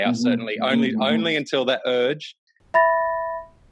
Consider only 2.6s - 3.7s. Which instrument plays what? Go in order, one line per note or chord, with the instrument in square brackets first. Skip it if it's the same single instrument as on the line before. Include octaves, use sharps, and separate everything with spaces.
[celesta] E5 B5 A6 A#6